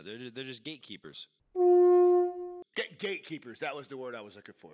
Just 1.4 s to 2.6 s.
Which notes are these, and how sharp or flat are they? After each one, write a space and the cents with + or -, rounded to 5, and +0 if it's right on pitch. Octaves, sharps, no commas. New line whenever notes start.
F4 +35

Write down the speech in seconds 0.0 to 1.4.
They're they're just gatekeepers.